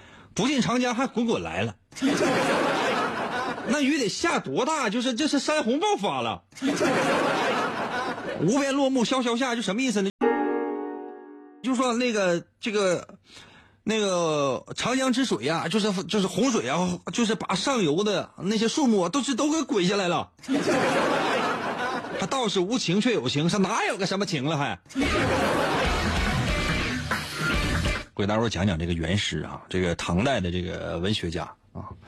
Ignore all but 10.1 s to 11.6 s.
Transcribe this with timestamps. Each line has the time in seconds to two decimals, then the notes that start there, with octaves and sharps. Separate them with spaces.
10.21 D4 F#4 G#4 A#4